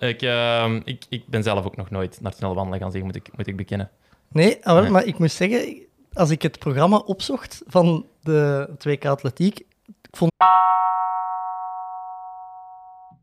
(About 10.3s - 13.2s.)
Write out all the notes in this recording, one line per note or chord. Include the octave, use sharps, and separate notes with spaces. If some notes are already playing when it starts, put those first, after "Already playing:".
F#5 A#5 C#6 E6